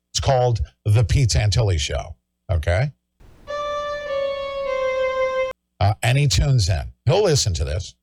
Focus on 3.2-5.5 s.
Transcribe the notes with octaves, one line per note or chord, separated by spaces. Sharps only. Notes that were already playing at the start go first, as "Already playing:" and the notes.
D5
C#5
C5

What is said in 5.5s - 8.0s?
Uh, and he tunes in. He'll listen to this.